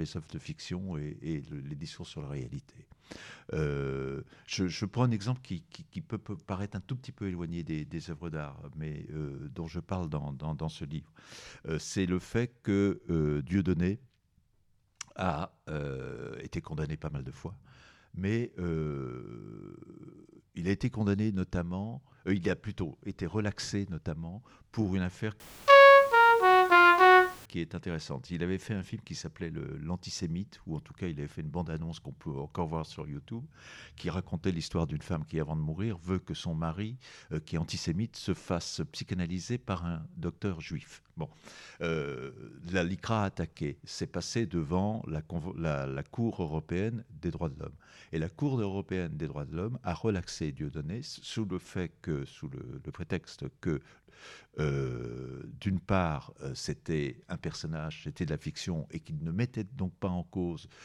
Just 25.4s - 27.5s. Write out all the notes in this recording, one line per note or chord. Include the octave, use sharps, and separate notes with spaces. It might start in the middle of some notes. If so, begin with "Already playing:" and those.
C#5
A#4
F#4
F4
F#4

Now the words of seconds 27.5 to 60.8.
qui est intéressante. Il avait fait un film qui s'appelait L'Antisémite, ou en tout cas il avait fait une bande-annonce qu'on peut encore voir sur YouTube, qui racontait l'histoire d'une femme qui, avant de mourir, veut que son mari, qui est antisémite, se fasse psychanalyser par un docteur juif. Euh, la LICRA a attaqué, c'est passé devant la, Cour européenne des droits de l'homme. Et la Cour européenne des droits de l'homme a relaxé Dieudonné sous le fait que, sous le, prétexte que, euh, d'une part, euh, c'était un personnage, c'était de la fiction, et qu'il ne mettait donc pas en cause